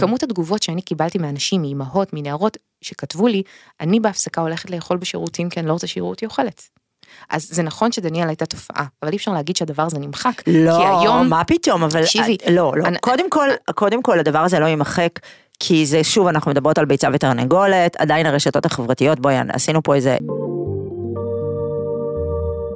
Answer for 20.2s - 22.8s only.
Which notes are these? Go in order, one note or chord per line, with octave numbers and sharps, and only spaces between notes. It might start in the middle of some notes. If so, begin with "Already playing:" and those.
Already playing: D3 A#3
G3 A4 C5
F4
G2 G4
F4
A#3
A#4 D5
D3
G3
E2